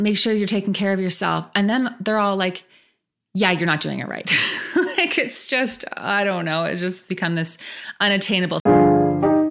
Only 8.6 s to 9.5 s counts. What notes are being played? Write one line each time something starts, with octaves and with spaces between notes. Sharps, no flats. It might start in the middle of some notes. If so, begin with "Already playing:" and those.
G2 D3 F3 F4 G#4
D#4 G4